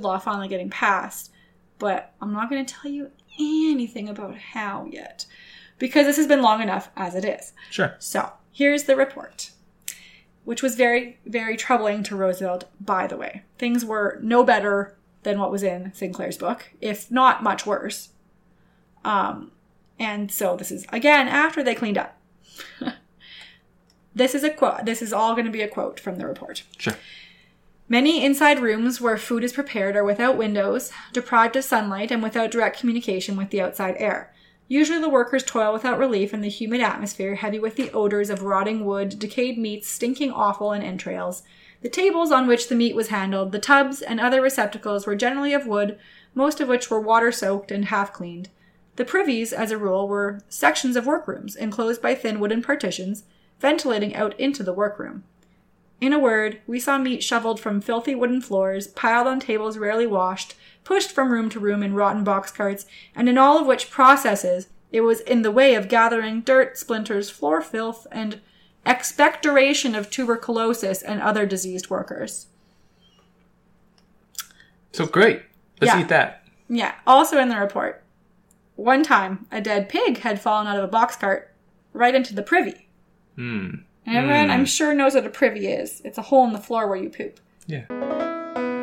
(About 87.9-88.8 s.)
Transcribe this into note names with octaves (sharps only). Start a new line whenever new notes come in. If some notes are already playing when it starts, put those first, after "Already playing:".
Already playing: G#3 B3
C#4
D#4
E4
B3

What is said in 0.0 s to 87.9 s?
law finally getting passed. But I'm not going to tell you anything about how yet because this has been long enough as it is. Sure. So here's the report, which was very, very troubling to Roosevelt, by the way. Things were no better than what was in Sinclair's book, if not much worse. Um, and so this is, again, after they cleaned up. this is a quote. This is all going to be a quote from the report. Sure. Many inside rooms where food is prepared are without windows, deprived of sunlight, and without direct communication with the outside air. Usually the workers toil without relief in the humid atmosphere, heavy with the odors of rotting wood, decayed meats, stinking offal, and entrails. The tables on which the meat was handled, the tubs, and other receptacles were generally of wood, most of which were water soaked and half cleaned. The privies, as a rule, were sections of workrooms, enclosed by thin wooden partitions, ventilating out into the workroom. In a word, we saw meat shoveled from filthy wooden floors, piled on tables rarely washed, pushed from room to room in rotten box carts, and in all of which processes it was in the way of gathering dirt, splinters, floor filth, and expectoration of tuberculosis and other diseased workers. So great. Let's Yeah. eat that. Yeah, also in the report, one time a dead pig had fallen out of a box cart right into the privy. Hmm. And everyone, I'm sure, knows what a privy is. It's a hole in the floor where you poop Yeah.